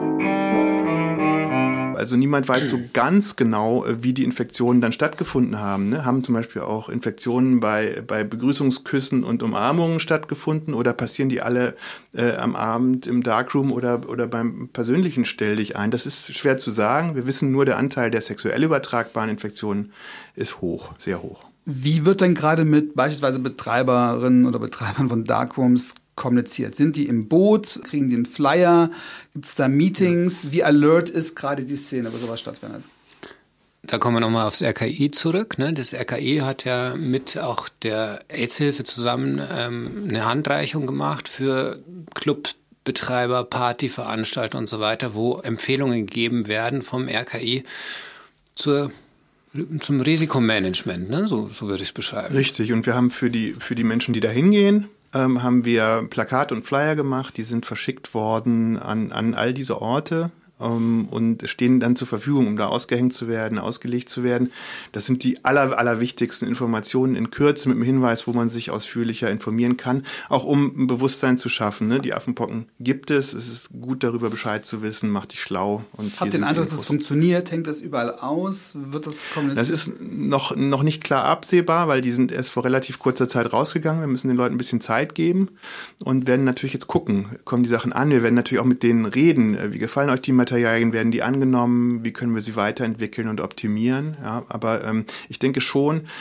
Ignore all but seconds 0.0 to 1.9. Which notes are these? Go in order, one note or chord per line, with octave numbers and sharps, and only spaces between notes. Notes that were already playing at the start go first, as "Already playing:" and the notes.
Already playing: D#3 A3 C4 D#4 F#4
G3
A3 D#4 G4 C5 D#5
E3
D#3 G3 D#4 G4 D#5
C3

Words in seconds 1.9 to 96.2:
Also niemand weiß so ganz genau, äh, wie die Infektionen dann stattgefunden haben. Ne? Haben zum Beispiel auch Infektionen bei, bei Begrüßungsküssen und Umarmungen stattgefunden oder passieren die alle äh, am Abend im Darkroom oder, oder beim persönlichen Stell dich ein. Das ist schwer zu sagen. Wir wissen nur, der Anteil der sexuell übertragbaren Infektionen ist hoch, sehr hoch. Wie wird denn gerade mit beispielsweise Betreiberinnen oder Betreibern von Darkrooms kommuniziert? Sind die im Boot? Kriegen die einen Flyer? Gibt es da Meetings? Wie alert ist gerade die Szene, wo sowas stattfindet? Da kommen wir nochmal aufs RKI zurück. Ne? Das RKI hat ja mit auch der AIDS-Hilfe zusammen ähm, eine Handreichung gemacht für Clubbetreiber, Partyveranstalter und so weiter, wo Empfehlungen gegeben werden vom RKI zur zum Risikomanagement, ne? so, so würde ich es beschreiben. Richtig, und wir haben für die, für die Menschen, die da hingehen, ähm, haben wir Plakat und Flyer gemacht, die sind verschickt worden an, an all diese Orte ähm, und stehen dann zur Verfügung, um da ausgehängt zu werden, ausgelegt zu werden. Das sind die aller, allerwichtigsten Informationen in Kürze mit dem Hinweis, wo man sich ausführlicher informieren kann, auch um ein Bewusstsein zu schaffen. Ne? Die Affenpocken gibt es, es ist gut darüber Bescheid zu wissen, macht dich schlau. Und Habt den Eindruck, dass es funktioniert? Hängt das überall aus? Wird das kommuniziert? Das ist noch, noch nicht klar absehbar, weil die sind erst vor relativ kurzer Zeit rausgegangen. Wir müssen den Leuten ein bisschen Zeit geben und werden natürlich jetzt gucken, kommen die Sachen an. Wir werden natürlich auch mit denen reden. Wie gefallen euch die Materialien werden die angenommen, wie können wir sie weiterentwickeln und optimieren. Ja, aber ähm, ich denke schon,